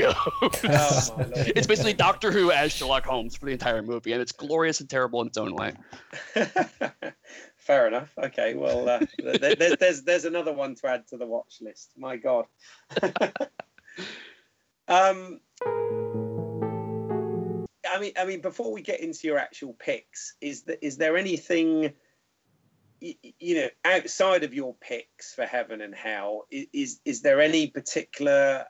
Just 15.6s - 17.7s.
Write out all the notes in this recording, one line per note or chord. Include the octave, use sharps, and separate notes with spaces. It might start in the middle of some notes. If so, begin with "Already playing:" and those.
B4
A2 G#4 A#4
A2
A2
E3
A2 G4 A4
A3
A3 F#4 G#4
F3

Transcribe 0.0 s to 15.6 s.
goes. Oh, it's basically Doctor Who as Sherlock Holmes for the entire movie, and it's glorious and terrible in its own way. Fair enough. Okay. Well, uh, there's there's there's another one to add to the watch list. My God. um,